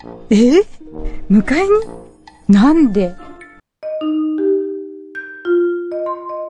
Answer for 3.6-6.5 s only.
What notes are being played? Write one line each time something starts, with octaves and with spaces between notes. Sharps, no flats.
D#5
D#4
G4
G6
F4
D#5
C6
D#5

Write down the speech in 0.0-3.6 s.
え？迎えに？なんで？